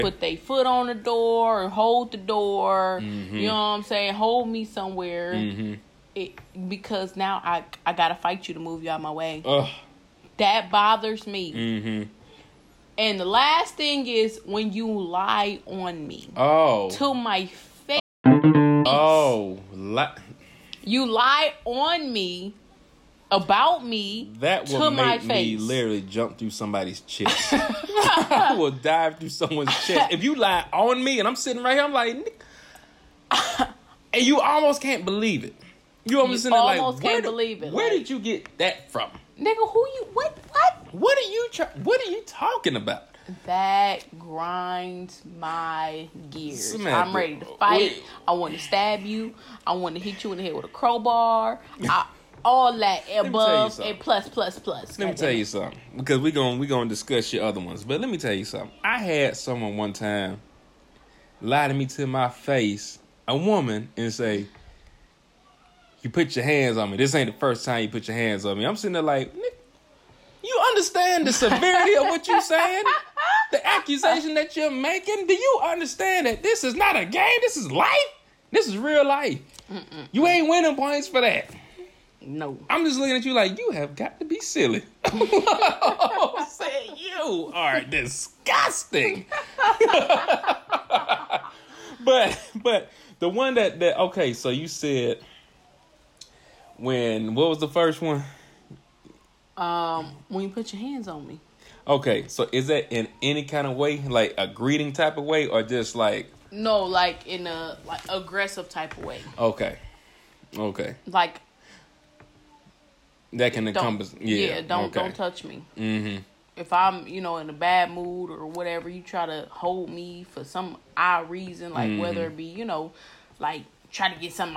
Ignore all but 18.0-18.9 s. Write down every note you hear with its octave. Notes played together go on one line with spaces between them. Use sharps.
C3
D3
D#3
D3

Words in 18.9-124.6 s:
Oh. Li- You lie on me about me That to will my make me literally jump through somebody's chest. I will dive through someone's chest. If you lie on me and I'm sitting right here, I'm like, and you almost can't believe it. You almost You there like, can't believe it, Where like- did you get that from? Nigga, who you what what? Are you try- What are you talking about? That grinds my gears. Samantha, I'm ready to fight. wait. I want to stab you. I want to hit you in the head with a crowbar. I, all that above and plus plus plus. Let me tell you something because we're going we gonna discuss your other ones. But let me tell you something. I had someone one time lie to me to my face, a woman, and say, "You put your hands on me. This ain't the first time you put your hands on me." I'm sitting there like, "Nick, you understand the severity of what you're saying? The accusation that you're making? Do you understand that this is not a game? This is life. This is real life. You ain't winning points for that." No. I'm just looking at you like you have got to be silly. Say you are disgusting. but but the one that that okay, so you said when what was the first one? Um, when you put your hands on me. Okay, so is that in any kind of way, like a greeting type of way, or just like No, like in a like aggressive type of way. okay, okay, Like that can encompass yeah, don't okay. don't touch me. Mm-hmm. If I'm, you know, in a bad mood or whatever, you try to hold me for some odd reason, like Mm-hmm. whether it be, you know, like try to get something